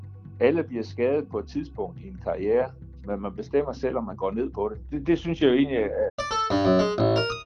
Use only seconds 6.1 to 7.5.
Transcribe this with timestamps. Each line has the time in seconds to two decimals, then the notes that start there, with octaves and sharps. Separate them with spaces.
6.19 D5
6.31 A4
6.50 G2
6.65 F#2
6.79 G#3
6.98 A1
7.16 A#4
7.30 D#6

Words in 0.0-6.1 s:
alle bliver skadet på et tidspunkt i en karriere, men man bestemmer selv, om man går ned på det. Det, det synes jeg jo egentlig er,